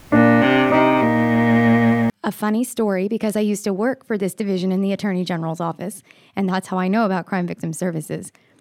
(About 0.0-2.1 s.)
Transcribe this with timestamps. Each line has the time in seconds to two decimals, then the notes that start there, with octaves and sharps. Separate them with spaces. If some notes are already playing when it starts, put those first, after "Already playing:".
0.12 A#2 D4
0.42 C3
0.71 C3 D#4
1.01 A#2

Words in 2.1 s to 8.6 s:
a funny story because I used to work for this division in the Attorney General's office, and that's how I know about crime victim services.